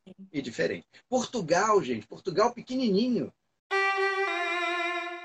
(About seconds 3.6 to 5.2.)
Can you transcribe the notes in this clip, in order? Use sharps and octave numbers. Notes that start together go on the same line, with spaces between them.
G4
G4
F4